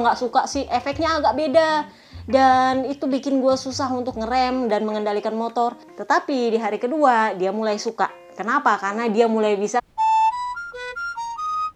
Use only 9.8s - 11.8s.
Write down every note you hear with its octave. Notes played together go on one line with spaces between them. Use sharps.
A5
B5
F6
B4
F6
A#5
D#6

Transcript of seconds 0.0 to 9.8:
nggak suka sih, efeknya agak beda. Dan itu bikin gue susah untuk ngerem dan mengendalikan motor. Tetapi di hari kedua dia mulai suka. Kenapa? Karena dia mulai bisa